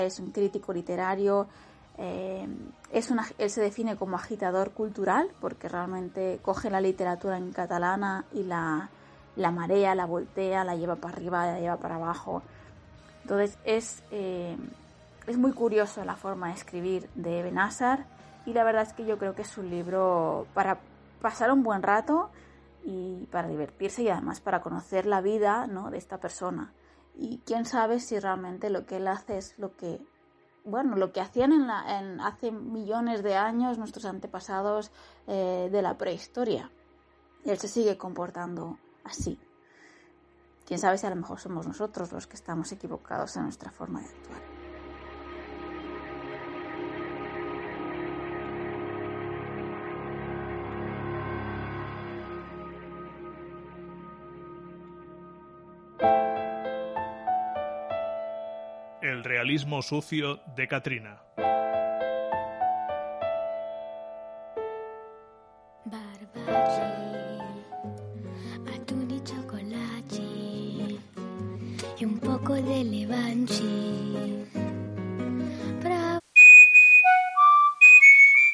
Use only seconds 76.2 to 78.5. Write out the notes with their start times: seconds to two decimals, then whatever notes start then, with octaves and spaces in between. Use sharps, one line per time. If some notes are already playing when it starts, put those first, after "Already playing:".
76.36 D#7
76.74 D#7
77.04 F#5
77.36 D6
77.81 D#7
78.01 C#7
78.36 D7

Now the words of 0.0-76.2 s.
es un crítico literario, eh, es una, él se define como agitador cultural porque realmente coge la literatura en catalana y la, la marea, la voltea, la lleva para arriba, la lleva para abajo. Entonces es, eh, es muy curioso la forma de escribir de Benassar y la verdad es que yo creo que es un libro para pasar un buen rato y para divertirse y además para conocer la vida ¿no? de esta persona y quién sabe si realmente lo que él hace es lo que bueno lo que hacían en, la, en hace millones de años nuestros antepasados eh, de la prehistoria y él se sigue comportando así Quién sabe si a lo mejor somos nosotros los que estamos equivocados en nuestra forma de actuar. Realismo sucio de Katrina. Un poco de levanchi para